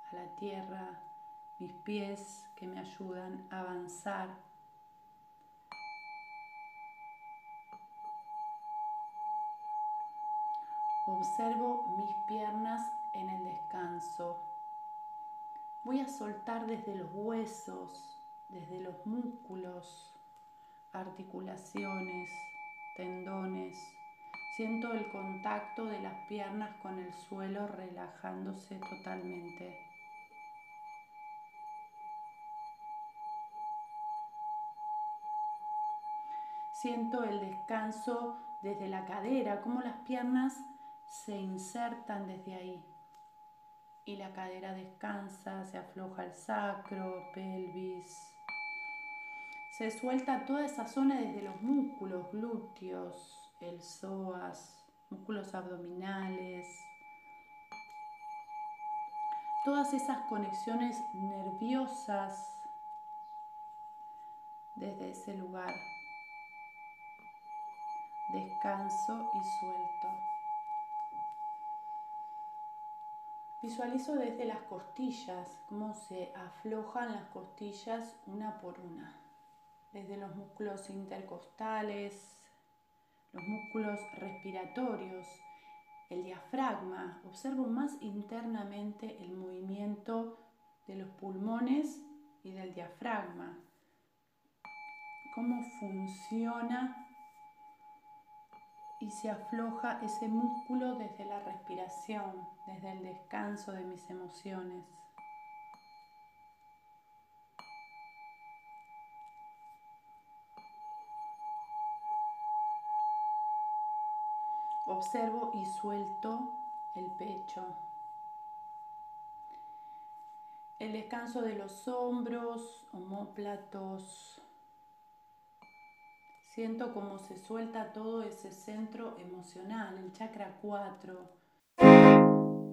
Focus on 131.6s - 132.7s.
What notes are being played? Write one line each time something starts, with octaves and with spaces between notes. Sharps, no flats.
D#3 G#3 C4 F4